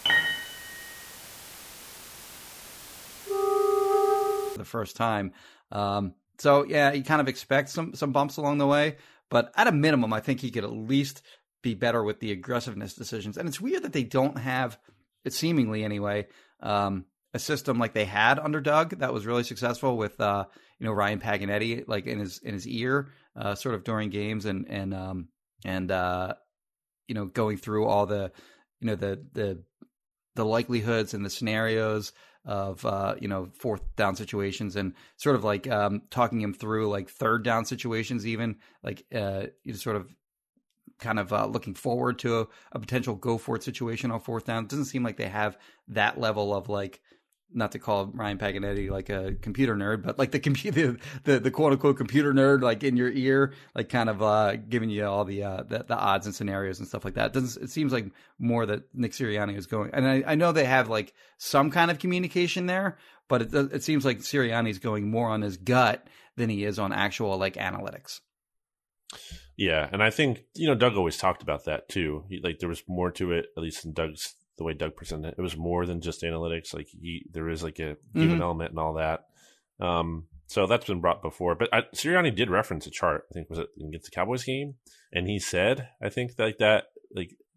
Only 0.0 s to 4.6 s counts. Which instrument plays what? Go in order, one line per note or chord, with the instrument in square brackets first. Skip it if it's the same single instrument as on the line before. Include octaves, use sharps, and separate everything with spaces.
[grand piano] A#6 F#7
[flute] G4 [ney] G#4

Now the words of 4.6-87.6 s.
the first time. Um, so yeah, you kind of expect some some bumps along the way, but at a minimum, I think he could at least be better with the aggressiveness decisions. And it's weird that they don't have, it seemingly anyway, um, a system like they had under Doug that was really successful with uh, you know Ryan Paganetti like in his in his ear uh, sort of during games and and um, and uh, you know going through all the you know the the the likelihoods and the scenarios of uh, you know fourth down situations and sort of like um, talking him through like third down situations even like uh, you sort of kind of uh, looking forward to a, a potential go for it situation on fourth down. It doesn't seem like they have that level of like not to call Ryan Paganetti like a computer nerd, but like the computer, the, the quote unquote computer nerd, like in your ear, like kind of, uh, giving you all the, uh, the, the, odds and scenarios and stuff like that. It doesn't, it seems like more that Nick Sirianni is going. And I, I know they have like some kind of communication there, but it, it seems like Sirianni is going more on his gut than he is on actual like analytics. Yeah. And I think, you know, Doug always talked about that too. He, like there was more to it, at least in Doug's the way Doug presented it. It was more than just analytics. Like he, there is like a human mm-hmm. element and all that. Um, so that's been brought before. But I, Sirianni did reference a chart. I think was it against the Cowboys game, and he said, I think like that, like